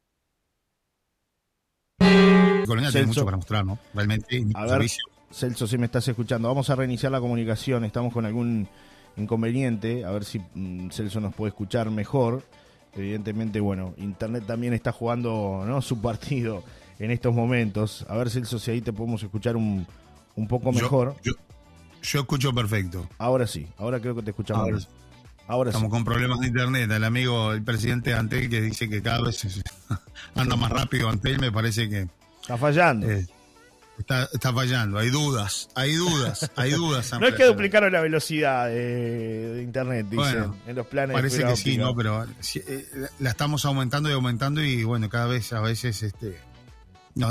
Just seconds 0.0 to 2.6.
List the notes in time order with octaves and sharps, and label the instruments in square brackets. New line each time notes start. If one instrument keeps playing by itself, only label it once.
[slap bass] F#3 [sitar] G#3 G4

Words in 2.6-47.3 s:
Colonia tiene Celso. mucho para mostrar, ¿no? Realmente, A ver, servicio. Celso, si me estás escuchando, vamos a reiniciar la comunicación. Estamos con algún inconveniente, a ver si mm, Celso nos puede escuchar mejor. Evidentemente, bueno, Internet también está jugando ¿no? su partido en estos momentos. A ver, Celso, si ahí te podemos escuchar un, un poco mejor. Yo, yo escucho perfecto. Ahora sí, ahora creo que te escuchamos. Ahora. Ahora Estamos sí. con problemas de internet. El amigo, el presidente Antel, que dice que cada vez anda más rápido Antel, me parece que Está fallando. eh, está, está fallando. Hay dudas, hay dudas, hay dudas. no es que duplicaron la velocidad de, de internet, dicen, Bueno, en los planes de Parece que sí. ¿no? Pero eh, la estamos aumentando y aumentando y bueno, cada vez a veces este nos